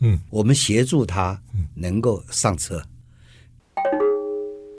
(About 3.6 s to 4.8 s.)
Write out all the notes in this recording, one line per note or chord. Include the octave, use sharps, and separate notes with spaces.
G5
C#5
D#4
G#4